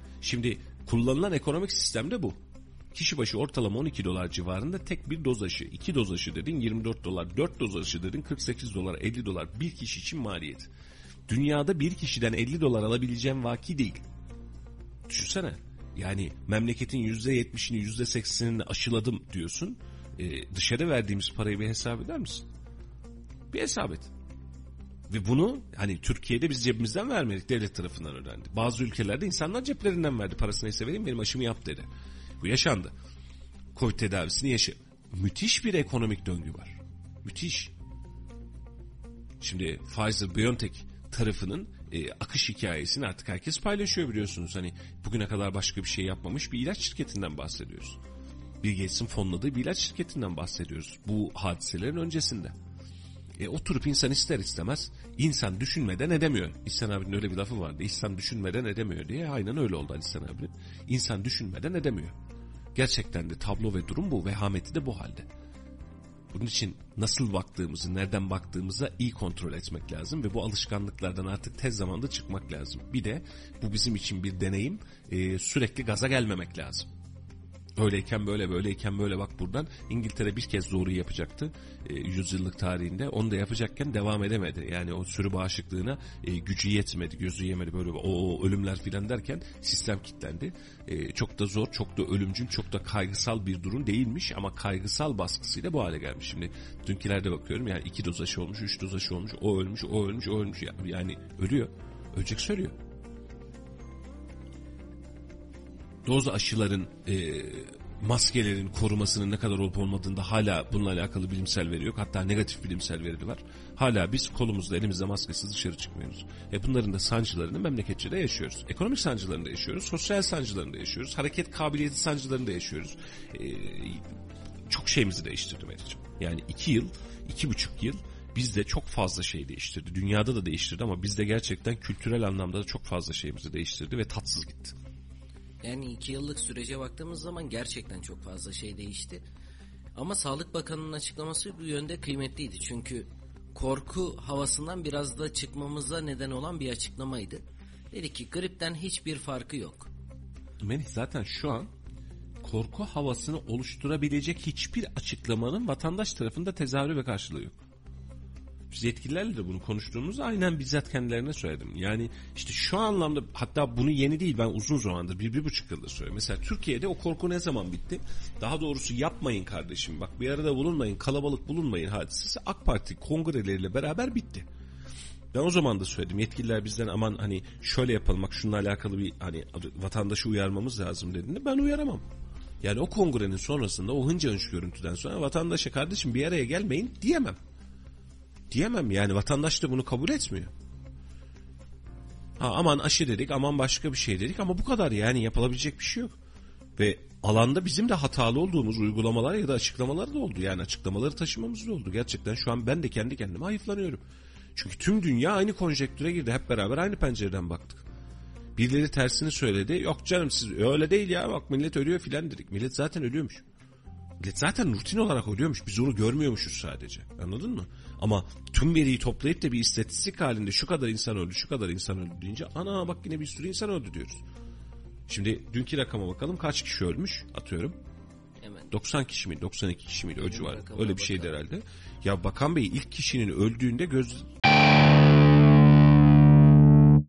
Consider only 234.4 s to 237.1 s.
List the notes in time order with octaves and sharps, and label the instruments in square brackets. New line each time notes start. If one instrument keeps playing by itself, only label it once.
[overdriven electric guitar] D2 G5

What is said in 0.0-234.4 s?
Şimdi kullanılan ekonomik sistemde bu. Kişi başı ortalama 12 dolar civarında tek bir doz aşı. 2 doz aşı dedin 24 dolar. 4 doz aşı dedin 48 dolar 50 dolar. Bir kişi için maliyet. Dünyada bir kişiden 50 dolar alabileceğim vaki değil. Düşünsene. Yani memleketin %70'ini %80'ini aşıladım diyorsun. Ee, dışarı verdiğimiz parayı bir hesap eder misin? Bir hesap et. Ve bunu hani Türkiye'de biz cebimizden vermedik devlet tarafından ödendi. Bazı ülkelerde insanlar ceplerinden verdi parasını neyse vereyim benim aşımı yap dedi. Bu yaşandı. Covid tedavisini yaşa. Müthiş bir ekonomik döngü var. Müthiş. Şimdi Pfizer-BioNTech tarafının e, akış hikayesini artık herkes paylaşıyor biliyorsunuz. Hani bugüne kadar başka bir şey yapmamış bir ilaç şirketinden bahsediyoruz. Bill Gates'in fonladığı bir ilaç şirketinden bahsediyoruz. Bu hadiselerin öncesinde. E, oturup insan ister istemez insan düşünmeden edemiyor. İhsan abinin öyle bir lafı vardı. İnsan düşünmeden edemiyor diye. Aynen öyle oldu İhsan abinin. İnsan düşünmeden edemiyor. Gerçekten de tablo ve durum bu. Vehameti de bu halde. Bunun için nasıl baktığımızı, nereden baktığımıza iyi kontrol etmek lazım ve bu alışkanlıklardan artık tez zamanda çıkmak lazım. Bir de bu bizim için bir deneyim, e, sürekli gaza gelmemek lazım. Öyleyken böyle böyleyken böyle. Bak buradan İngiltere bir kez doğruyu yapacaktı e, yüzyıllık tarihinde. Onu da yapacakken devam edemedi. Yani o sürü bağışıklığına e, gücü yetmedi gözü yemedi. Böyle o, o ölümler filan derken sistem kilitlendi. E, çok da zor çok da ölümcül çok da kaygısal bir durum değilmiş ama kaygısal baskısıyla bu hale gelmiş. Şimdi dünkilerde bakıyorum yani iki doz aşı olmuş üç doz aşı olmuş o ölmüş o ölmüş o ölmüş. Yani ölüyor ölecek söylüyor doz aşıların e, maskelerin korumasının ne kadar olup olmadığında hala bununla alakalı bilimsel veri yok. Hatta negatif bilimsel veri var. Hala biz kolumuzda elimizde maskesiz dışarı çıkmıyoruz. E bunların da sancılarını memleketçe de yaşıyoruz. Ekonomik sancılarını da yaşıyoruz. Sosyal sancılarını da yaşıyoruz. Hareket kabiliyeti sancılarını da yaşıyoruz. E, çok şeyimizi değiştirdi Meriç'im. Yani iki yıl, iki buçuk yıl bizde çok fazla şey değiştirdi. Dünyada da değiştirdi ama bizde gerçekten kültürel anlamda da çok fazla şeyimizi değiştirdi ve tatsız gitti. Yani iki yıllık sürece baktığımız zaman gerçekten çok fazla şey değişti. Ama Sağlık Bakanı'nın açıklaması bu yönde kıymetliydi. Çünkü korku havasından biraz da çıkmamıza neden olan bir açıklamaydı. Dedi ki gripten hiçbir farkı yok. Melih zaten şu an korku havasını oluşturabilecek hiçbir açıklamanın vatandaş tarafında tezahürü ve karşılığı yok. Biz yetkililerle de bunu konuştuğumuzda aynen bizzat kendilerine söyledim. Yani işte şu anlamda hatta bunu yeni değil ben uzun zamandır bir, bir buçuk yıldır söylüyorum. Mesela Türkiye'de o korku ne zaman bitti? Daha doğrusu yapmayın kardeşim bak bir arada bulunmayın kalabalık bulunmayın hadisesi AK Parti kongreleriyle beraber bitti. Ben o zaman da söyledim yetkililer bizden aman hani şöyle yapalım bak şununla alakalı bir hani vatandaşı uyarmamız lazım dediğinde ben uyaramam. Yani o kongrenin sonrasında o hınca hınç görüntüden sonra vatandaşa kardeşim bir araya gelmeyin diyemem. Diyemem yani vatandaş da bunu kabul etmiyor. Ha, aman aşı dedik aman başka bir şey dedik ama bu kadar yani yapılabilecek bir şey yok. Ve alanda bizim de hatalı olduğumuz uygulamalar ya da açıklamalar da oldu. Yani açıklamaları taşımamız da oldu. Gerçekten şu an ben de kendi kendime hayıflanıyorum. Çünkü tüm dünya aynı konjektüre girdi. Hep beraber aynı pencereden baktık. Birileri tersini söyledi. Yok canım siz öyle değil ya bak millet ölüyor filan dedik. Millet zaten ölüyormuş. Millet zaten rutin olarak ölüyormuş. Biz onu görmüyormuşuz sadece. Anladın mı? Ama tüm veriyi toplayıp da bir istatistik halinde şu kadar insan öldü, şu kadar insan öldü deyince ana bak yine bir sürü insan öldü diyoruz. Şimdi dünkü rakama bakalım kaç kişi ölmüş atıyorum. Hemen. 90 kişi mi 92 kişi miydi o civar. Öyle bir şeydi bakalım. herhalde. Ya Bakan Bey ilk kişinin öldüğünde göz